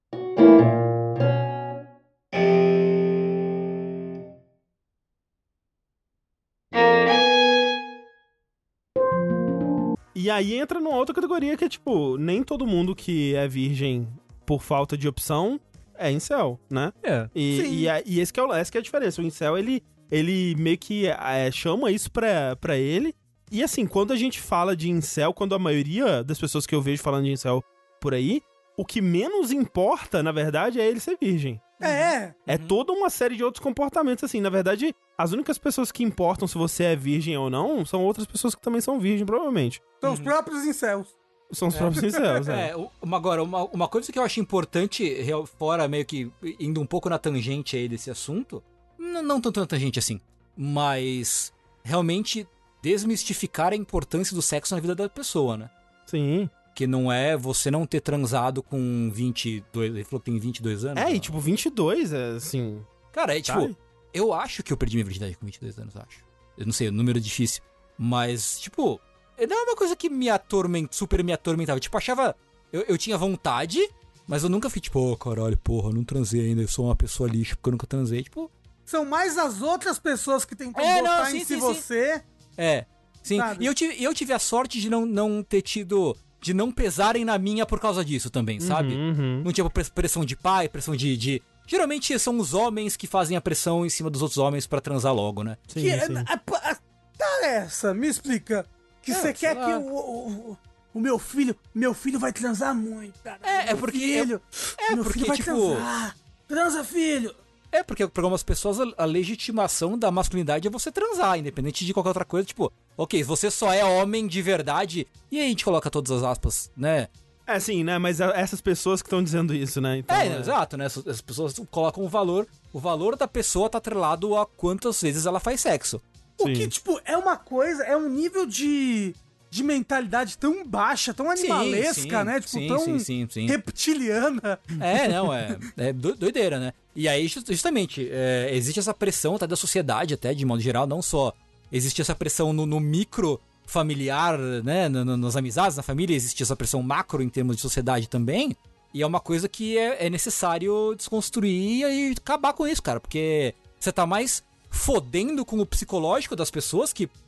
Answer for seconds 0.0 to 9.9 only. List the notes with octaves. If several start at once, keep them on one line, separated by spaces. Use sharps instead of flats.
F#4
G2 E3 A3 A#3 C#4 E4
A#2
B2 C#4
F2 C3
F2 A#3
B3 G#5
C5
F3
A#3
C#4
D4
A#3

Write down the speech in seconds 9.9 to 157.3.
E aí entra numa outra categoria que é tipo, nem todo mundo que é virgem por falta de opção é incel, né? É. E, Sim. e, a- e esse que é o, essa que é a diferença. O incel, ele, ele meio que é, chama isso pra, pra ele. E assim, quando a gente fala de incel, quando a maioria das pessoas que eu vejo falando de incel por aí, o que menos importa, na verdade, é ele ser virgem. É, É toda uma série de outros comportamentos, assim. Na verdade, as únicas pessoas que importam se você é virgem ou não são outras pessoas que também são virgem, provavelmente. são os próprios incels. São os próprios incels, é. É, uma- agora, uma, uma coisa que eu acho importante, fora meio que indo um pouco na tangente aí desse assunto, não tanto na tangente assim, mas realmente desmistificar a importância do sexo na vida da pessoa, né? Sim. Que não é você não ter transado com 22, ele falou que tem 22 anos. É, e tipo, 22, é assim... Cara, é tipo, eu acho que eu perdi minha virgindade com 22 anos, eu acho. Eu não sei, o número é difícil. Mas, tipo, não é uma coisa que me atormenta, super me atormentava. Tipo, achava. Eu, eu tinha vontade, mas eu nunca fui, tipo, ô caralho, porra, eu não transei ainda, eu sou uma pessoa lixo porque eu nunca transei. Tipo, São mais as outras pessoas que tentam É, botar não, em sim, si sim, sim. você. é. Sim. Sabe? E eu tive, eu tive a sorte de não, não ter tido. De não pesarem na minha por causa disso também, sabe? Uhum. Não tinha press- pressão de pai, pressão de, de. Geralmente são os homens que fazem a pressão em cima dos outros homens pra transar logo, né? Sim, que sim. A, a, a, tá essa, me explica. Que É, você sei quer lá. que o, o, o- meu filho, meu filho vai transar muito, cara. É, é Meu porque Filho, é meu porque, filho vai tipo- transar. Transa, filho. É, porque para algumas pessoas a, legitimação da masculinidade é você transar, independente de qualquer outra coisa. Tipo, ok, você só é homem de verdade. E aí a gente coloca todas as aspas, né? É, sim, né? Mas a- essas pessoas que estão dizendo isso, né? Então, é, exato, né? Essas pessoas colocam o valor. O valor da pessoa tá atrelado a quantas vezes ela faz sexo. O Sim. que, tipo, é uma coisa, é um nível de, de mentalidade tão baixa, tão animalesca, sim, né? Tipo, sim, tão sim, sim, sim. reptiliana. É, não, é, é do- doideira, né? E aí, just- justamente, é, existe essa pressão até da sociedade, até de modo geral, não só existe essa pressão no, no micro familiar, né, no- no- nas amizades, na família, existe essa pressão macro em termos de sociedade também, e é uma coisa que é, é necessário desconstruir e acabar com isso, cara, porque você tá mais fodendo com o psicológico das pessoas que,